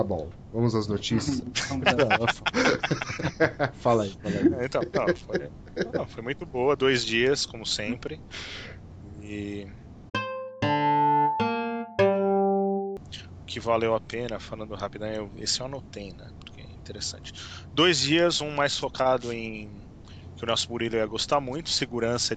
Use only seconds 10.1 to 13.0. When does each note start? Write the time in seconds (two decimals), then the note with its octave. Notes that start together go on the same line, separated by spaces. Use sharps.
10.15 C5
10.62 D3
11.40 A#3
11.99 G3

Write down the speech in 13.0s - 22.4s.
o que valeu a pena, falando rapidamente, esse eu anotei, né? Porque é interessante. Dois dias, um mais focado em. Que o nosso Murilo ia gostar muito, segurança